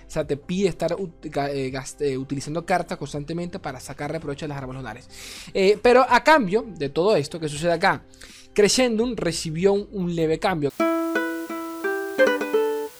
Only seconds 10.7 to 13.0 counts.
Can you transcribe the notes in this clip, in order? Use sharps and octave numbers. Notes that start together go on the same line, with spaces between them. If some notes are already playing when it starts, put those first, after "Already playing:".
E4
B4
E4
G4
D4 C5
B4
B4
A4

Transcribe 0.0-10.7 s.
o sea, te pide estar gastando eh, utilizando cartas constantemente para sacar reproche de las armas lunares. Eh, pero a cambio de todo esto que sucede acá, Crescendum recibió un, leve cambio.